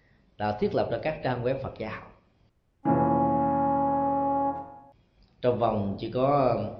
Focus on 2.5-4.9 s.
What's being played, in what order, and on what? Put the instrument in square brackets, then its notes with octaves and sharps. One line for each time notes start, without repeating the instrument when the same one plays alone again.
[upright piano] F1 A#2 E3 [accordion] C#4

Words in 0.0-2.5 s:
đã thiết lập ra các trang web Phật giáo.